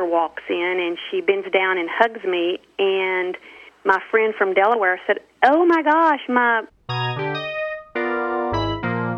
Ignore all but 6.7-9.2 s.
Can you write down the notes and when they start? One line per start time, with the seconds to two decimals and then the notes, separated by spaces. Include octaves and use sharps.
6.89 B2 A#5 D#6 G#6
7.16 D3 G4
7.34 D#5
7.95 B3 F4 A#4 D5
8.51 G#1 G#2 E4 B5
8.83 A#2 F3 A#3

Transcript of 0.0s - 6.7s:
walks in, and she bends down and hugs me. And my friend from Delaware said, "Oh my gosh, my